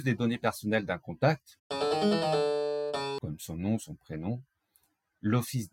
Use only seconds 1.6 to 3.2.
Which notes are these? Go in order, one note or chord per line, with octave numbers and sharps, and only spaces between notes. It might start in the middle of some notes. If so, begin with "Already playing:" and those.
C#3
D3
D#3
G#3
E3
D#3
D3
C#3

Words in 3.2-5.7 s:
comme son nom, son prénom, l'Office